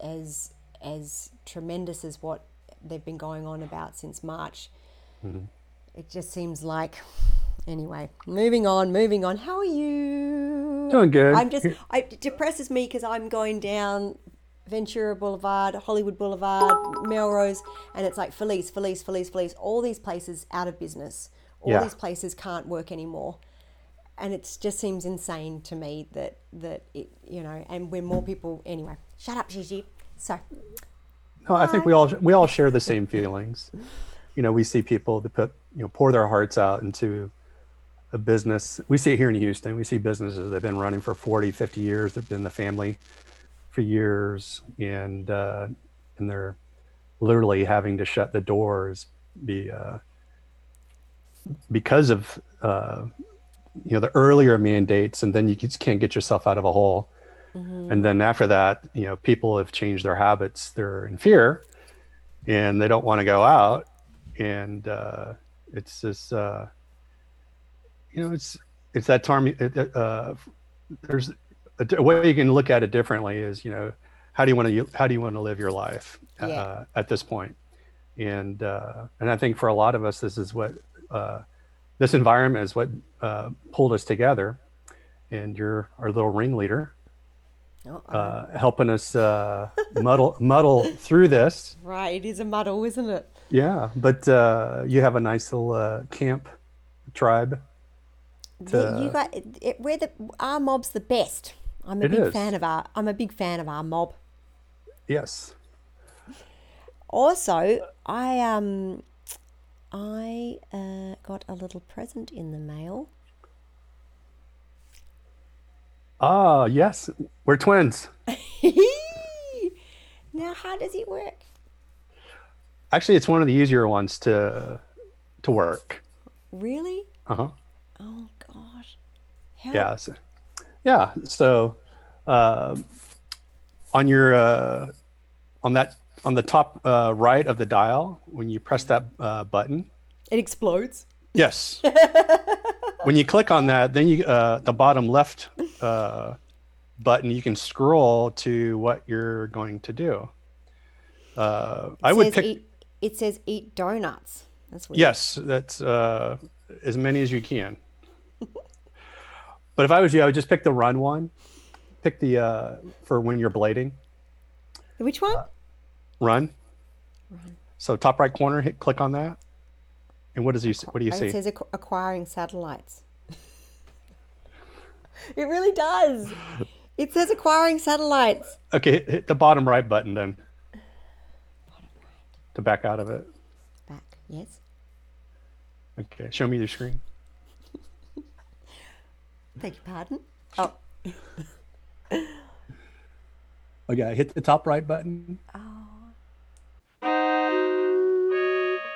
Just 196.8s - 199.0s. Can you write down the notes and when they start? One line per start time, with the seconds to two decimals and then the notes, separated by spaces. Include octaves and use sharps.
197.03 D#4 C5 F#5
197.51 F#4
198.31 C#5 D#5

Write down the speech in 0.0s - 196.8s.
as as tremendous as what they've been going on about since March, mm-hmm. it just seems like Anyway, moving on, moving on. How are you? Doing good. I'm just, it depresses me because I'm going down Ventura Boulevard, Hollywood Boulevard, Melrose, and it's like Felice, Felice, Felice, Felice. All these places out of business. All yeah. these places can't work anymore. And it just seems insane to me that, that it, you know, and when more people, anyway, shut up, Gigi. So. No, I think we all, we all share the same feelings. You know, we see people that put, you know, pour their hearts out into a business. We see it here in Houston. We see businesses that have been running for 40, 50 years. They've been the family for years, and uh, and they're literally having to shut the doors be uh, because of uh, you know the earlier mandates, and then you just can't get yourself out of a hole. and then after that, you know, people have changed their habits. They're in fear, and they don't want to go out, and uh, it's this, uh, you know, it's it's that term. Uh, there's a way you can look at it differently. Is you know, how do you want to how do you want to live your life uh, Yeah. at this point? And uh, and I think for a lot of us, this is what uh, this environment is what uh, pulled us together. And you're our little ringleader, Uh-oh. uh, helping us uh, muddle muddle through this. right, it is a muddle, isn't it? Yeah, but uh, you have a nice little uh, camp tribe. The- you got it, it, we're the our mob's the best. I'm a It big is. fan of our. I'm a big fan of our mob. Yes. Also, I um, I uh, got a little present in the mail. Ah, yes, we're twins. now, how does it work? Actually, it's one of the easier ones to to work. Really? Uh huh. Oh. How, Yeah. So, yeah. So, uh, on your uh, on that on the top uh, right of the dial, when you press that uh, button, It explodes. yes. when you click on that, then you uh, the bottom left uh, button, you can scroll to what you're going to do. Uh, I would pick. Eat, it says eat donuts. That's weird. Yes, that's uh, as many as you can. but if I was you, I would just pick the run one. Pick the uh, for when you're blading. Which one? Run. Run. So top right corner, hit click on that. And what does you what do you Oh, see? it says acqu- acquiring satellites. it really does. It says acquiring satellites. Okay, hit, hit the bottom right button then. To back out of it. Back. Yes. Okay, show me your screen. Beg your pardon. Oh. Okay, hit the top right button. Oh,